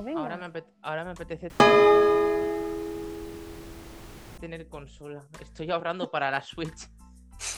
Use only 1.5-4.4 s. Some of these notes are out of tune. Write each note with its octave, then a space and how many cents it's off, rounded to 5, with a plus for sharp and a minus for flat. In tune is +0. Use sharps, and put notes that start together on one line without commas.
E4 +15 G#4 +0 D#5 -35